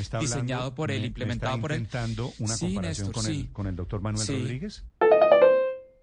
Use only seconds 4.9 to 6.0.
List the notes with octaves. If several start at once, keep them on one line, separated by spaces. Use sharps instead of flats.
A4
D#5
D#5
D5
C5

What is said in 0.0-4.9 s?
diseñado por él, implementado por él. una comparación con, el, con el doctor Manuel Rodríguez?